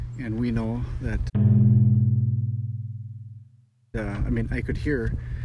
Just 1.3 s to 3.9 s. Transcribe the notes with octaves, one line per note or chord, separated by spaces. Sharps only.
G#2 B2 G#3